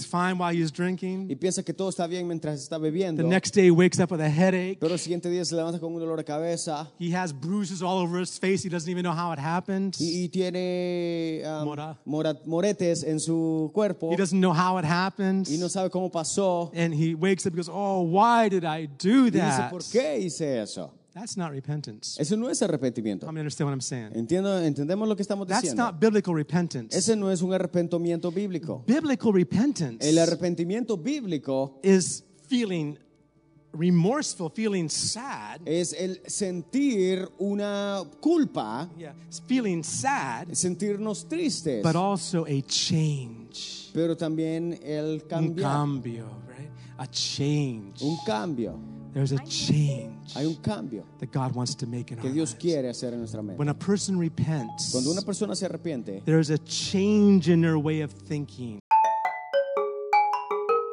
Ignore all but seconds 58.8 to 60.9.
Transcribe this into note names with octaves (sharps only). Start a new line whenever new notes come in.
A5
E5
F#5
C#5
G#4
G#5
B5
G#4
A#4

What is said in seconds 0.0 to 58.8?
fine while he's y drinking piensa que todo está bien mientras está the next day he wakes up with a headache. Pero el siguiente día se levanta con un dolor de cabeza. He has bruises all over his face. He doesn't even know how it happened. Y, y tiene um, Mora. mora- moretes en su cuerpo. He doesn't know how it happened. Y no sabe cómo pasó. and he wakes up and goes oh why did I do Y dice, that? ¿por qué hice eso? That's not repentance Eso no es arrepentimiento. how many understand what I'm saying Entiendo, entendemos lo que estamos that's diciendo. not biblical repentance Ese no es un arrepentimiento bíblico. biblical repentance El arrepentimiento bíblico is feeling remorseful, feeling sad. es el sentir una culpa, Yeah, feeling sad, sentirnos tristes, but also a change. pero también el Un cambio, right? A change. Un cambio. There's a change Hay un cambio that God wants to make in que our Dios lives. quiere hacer en nuestra mente. When a person repents, Cuando una persona se arrepiente, there's a change in their way of thinking.